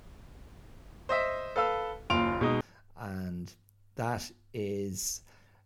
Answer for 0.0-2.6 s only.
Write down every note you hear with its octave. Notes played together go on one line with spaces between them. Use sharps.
C5 D#5 E5
A4 B4 F5 E6
F#1 D#2 F4 C6 D7 F7
B2 G#3 D#4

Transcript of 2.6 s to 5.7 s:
and that is